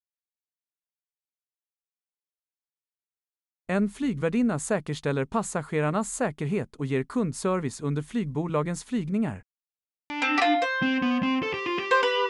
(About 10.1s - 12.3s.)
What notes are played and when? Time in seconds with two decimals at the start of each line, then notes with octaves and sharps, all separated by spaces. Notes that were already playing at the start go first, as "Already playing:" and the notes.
Already playing: D4
10.22 C4
10.38 G4
10.42 F4
10.62 C5
10.82 C4
11.02 B3
11.23 C4
11.43 A4
11.54 G4
11.66 F4
11.78 G4
11.91 C5
12.03 B4